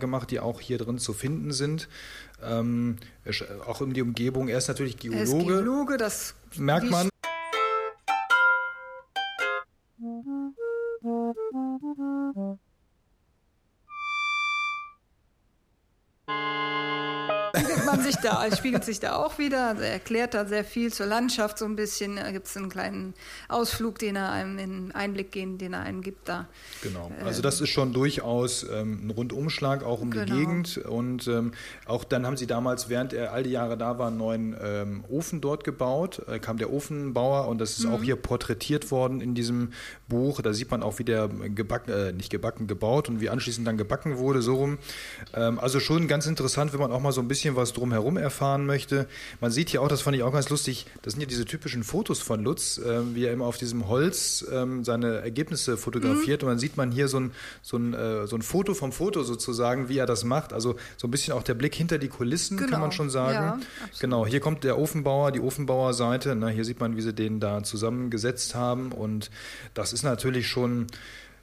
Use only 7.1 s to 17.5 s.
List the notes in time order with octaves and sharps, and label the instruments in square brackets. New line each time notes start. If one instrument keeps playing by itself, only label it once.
[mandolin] E4
A4 C5 E5 G#5
G5 A5 E6
C5 B5 F6
G5
G#4 C5 F5
[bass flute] A#3
C#4
A#4
A#3
A4
C4
D4
C#4
G3
[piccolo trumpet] D6
[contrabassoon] D3 [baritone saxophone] G#3 [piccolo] C6
[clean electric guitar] D#5